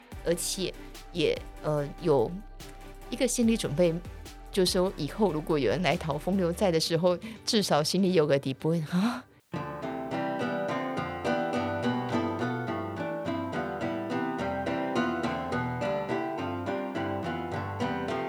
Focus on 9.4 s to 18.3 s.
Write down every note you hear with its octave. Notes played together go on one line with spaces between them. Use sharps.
D2 D3 F3
D2 C3 E3 A3
C3 E3 G3
E3 G3 B3 D4
D3 F3 A3 C4
F2 D3 F3
E3 B3 D4 G4
G2 E3 B3 D4
C2 B2 B3
G2 F3 B3 E4 A4
B2 B3 F4 A4
G2 F3 A3 E4
E3 A3 D4
G2 F3 C4 E4
E2 D3 G3 B3 F4
A2 G3 B3 E4
C3 E3 B3
F2 C3 G3
C3 E3 G3 C4
F2 E3 B3 F4
E2 D3 A3 C4
E2 B2 B3
D2 D3 G3 D4
D3 A3 E4 G4
G2 F3 C4 F4 A4
C2 C3 G3 D4 F4
G2 D3 G3 C4 E4
F2 E3 B3 F4
G2 D3 A3
E2 C3 G3 B3
C3 F3 A3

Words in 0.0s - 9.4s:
而且也呃有一个心理准备。就说以后如果有人来讨风流债的时候，至少心里有个底，不会啊，